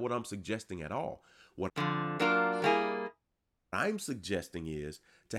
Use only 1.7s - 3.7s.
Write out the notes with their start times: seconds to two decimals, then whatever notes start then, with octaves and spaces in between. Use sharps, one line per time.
1.76 F2 D3 F3
2.20 F#3 A#3 D4 F4 A#4
2.62 G3 A#3 C#4 E4 G#4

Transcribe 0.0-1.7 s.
what I'm suggesting at all. What